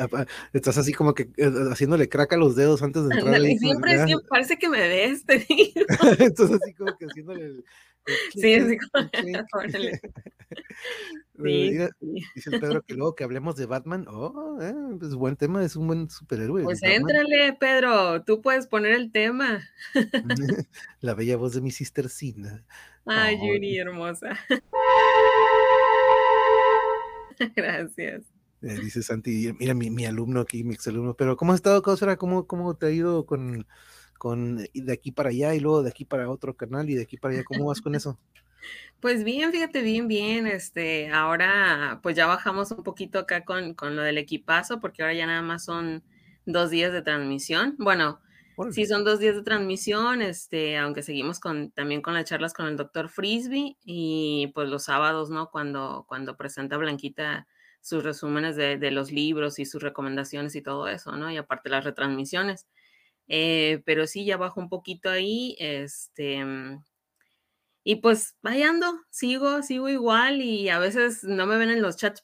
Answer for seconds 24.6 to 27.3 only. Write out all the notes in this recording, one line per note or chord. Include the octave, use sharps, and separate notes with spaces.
A4 C5 A#5 B5